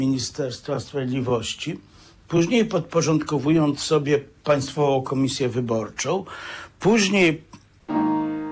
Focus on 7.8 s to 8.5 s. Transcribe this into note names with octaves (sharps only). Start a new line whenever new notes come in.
G#2 D#3 A#3 D#4